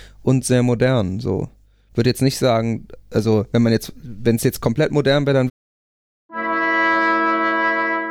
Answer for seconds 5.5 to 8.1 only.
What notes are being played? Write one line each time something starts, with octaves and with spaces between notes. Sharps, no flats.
F#2 A3 E4